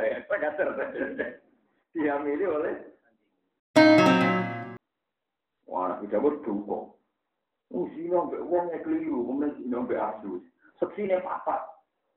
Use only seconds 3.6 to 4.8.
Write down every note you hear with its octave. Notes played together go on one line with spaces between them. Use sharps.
A#2 D#4
F#3
C4
A#2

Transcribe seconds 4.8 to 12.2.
Wah, Nabi Dawud duka. Oh, zina mbek wong keliru, kemudian zina mbek asu. Seksine papat.